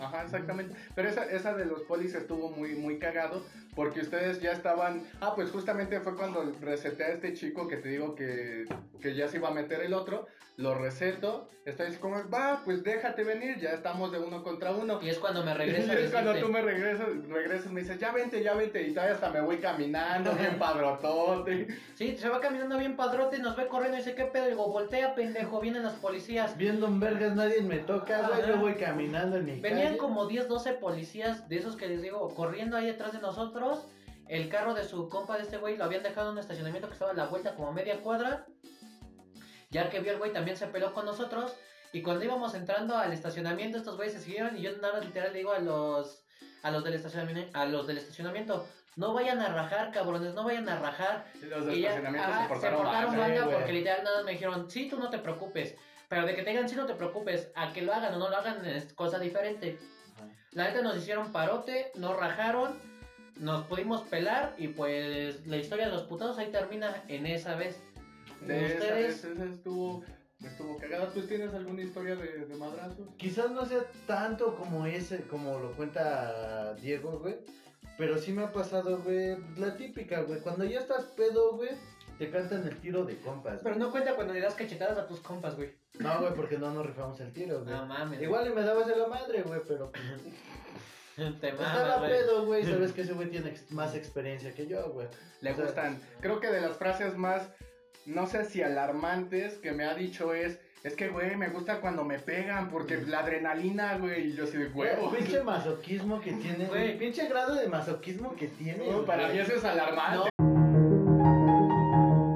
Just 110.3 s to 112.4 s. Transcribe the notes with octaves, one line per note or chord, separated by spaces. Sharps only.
D#2
D#2
D#3
G3
D#2
G#5
D#2 A#5
D#3
G#5
G3
A#5
D#2
D#2 G#5
D#3